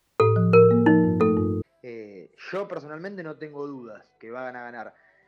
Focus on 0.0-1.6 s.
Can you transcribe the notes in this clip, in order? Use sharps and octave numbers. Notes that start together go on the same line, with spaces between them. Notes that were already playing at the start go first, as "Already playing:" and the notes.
A2 A4
F3
A2 A#4
A#3
F3 D#4
G2
A3 A4
G2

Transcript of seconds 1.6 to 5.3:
eh, yo personalmente no tengo dudas que van a ganar.